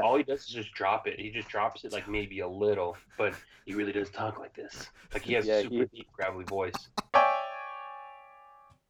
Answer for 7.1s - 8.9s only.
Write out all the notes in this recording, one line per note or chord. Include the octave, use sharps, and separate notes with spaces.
C#5 D5 E5 G5 G#5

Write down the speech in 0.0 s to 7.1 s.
all he does is just drop it. He just drops it like maybe a little, but he really does talk like this. Like he has Yeah, a super he- deep gravelly voice.